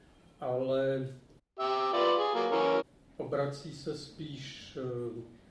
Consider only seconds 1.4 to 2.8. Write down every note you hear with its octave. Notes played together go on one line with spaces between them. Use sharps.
G4 E5
F4 B4 D5
G#4
F#3 A#3
E3 C#4 A#4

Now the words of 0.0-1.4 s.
ale